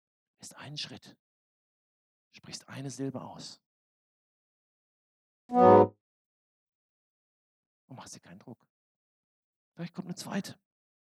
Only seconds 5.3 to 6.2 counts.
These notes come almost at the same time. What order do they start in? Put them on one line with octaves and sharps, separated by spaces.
B3 F#3 G#2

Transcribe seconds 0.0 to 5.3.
Ist einen Schritt. Sprichst eine Silbe aus.